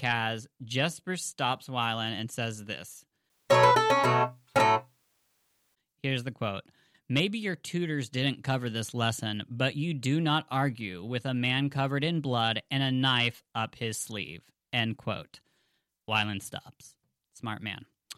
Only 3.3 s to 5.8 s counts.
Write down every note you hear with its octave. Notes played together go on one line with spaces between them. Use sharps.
B2 F#3 A3 C#5
B4
A4
C#4
B2 F#3 A3
A2 F#3 A3 C#4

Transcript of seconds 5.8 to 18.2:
Here's the quote. Maybe your tutors didn't cover this lesson, but you do not argue with a man covered in blood and a knife up his sleeve. End quote. Wylan stops. Smart man.